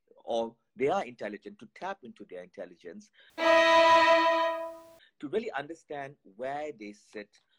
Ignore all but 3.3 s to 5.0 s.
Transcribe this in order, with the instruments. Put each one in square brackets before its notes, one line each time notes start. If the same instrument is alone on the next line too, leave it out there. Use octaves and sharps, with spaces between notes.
[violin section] E4 D#5